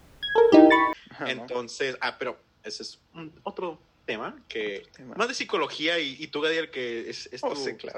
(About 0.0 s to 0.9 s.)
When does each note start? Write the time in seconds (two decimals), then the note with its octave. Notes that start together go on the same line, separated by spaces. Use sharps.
0.23 G#6
0.35 A4 A#4
0.52 D#4 E4 G4
0.70 B5 C#6 A6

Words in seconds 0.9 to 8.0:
Ajá, ¿no? Entonces, ah, pero ese es un- otro tema que, Otro tema. más de psicología y, y tú, Gadiel, que es, es Oh, tu, sí, claro.